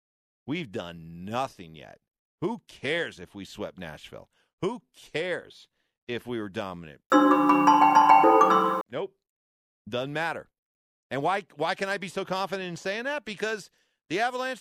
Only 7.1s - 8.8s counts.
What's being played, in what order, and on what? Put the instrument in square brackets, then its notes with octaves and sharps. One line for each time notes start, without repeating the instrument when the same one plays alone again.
[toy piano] D4 F#4 C5 C6 E6
B5 D6
B5 D6
A5 C6
G5 B5
A5 C6
G5 B5
E4 A4 C5
D6
C6 E6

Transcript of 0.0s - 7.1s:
We've done nothing yet. Who cares if we swept Nashville? Who cares if we were dominant?